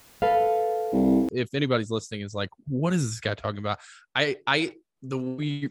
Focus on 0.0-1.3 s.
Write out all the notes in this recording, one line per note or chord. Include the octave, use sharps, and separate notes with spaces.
A4 B4 F5
C2